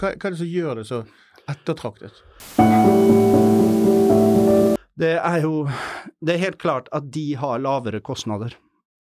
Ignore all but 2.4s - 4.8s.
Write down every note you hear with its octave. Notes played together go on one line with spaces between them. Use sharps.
A2 F#5
G3
A2
A2
G3
G3
A2 E5
G3
D5
G3